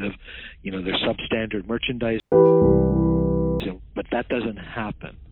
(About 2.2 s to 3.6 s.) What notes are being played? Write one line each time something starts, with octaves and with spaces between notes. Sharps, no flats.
E3 G4 B4
C2
E3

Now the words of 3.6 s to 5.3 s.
And, but that doesn't happen.